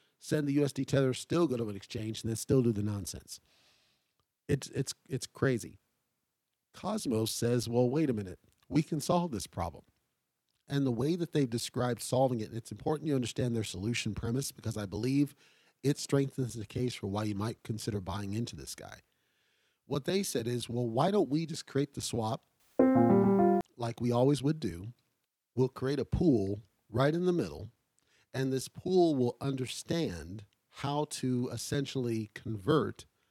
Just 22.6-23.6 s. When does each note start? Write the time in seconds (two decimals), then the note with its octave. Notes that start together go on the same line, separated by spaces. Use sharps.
22.79 C4
22.95 A#2
23.09 G3
23.24 G3
23.39 F4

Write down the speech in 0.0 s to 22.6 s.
send the USD Tether, still go to an exchange, and then still do the nonsense. It's it's it's crazy. Cosmos says, well, wait a minute, we can solve this problem. And the way that they've described solving it, it's important you understand their solution premise because I believe it strengthens the case for why you might consider buying into this guy. What they said is, well, why don't we just create the swap